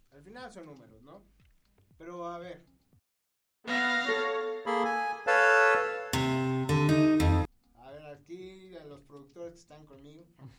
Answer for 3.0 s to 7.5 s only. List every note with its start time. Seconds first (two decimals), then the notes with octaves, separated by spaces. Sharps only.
3.67 B3 F5 A#6
4.08 A4 C#5
4.66 A#3 G#4 A4 B5
4.85 G#5
5.27 A4 B4 C#5 F5 A5
6.13 C3
6.69 D3
6.89 D#4
7.20 F2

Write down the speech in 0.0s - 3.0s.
Al final son números, ¿no? Pero a ver,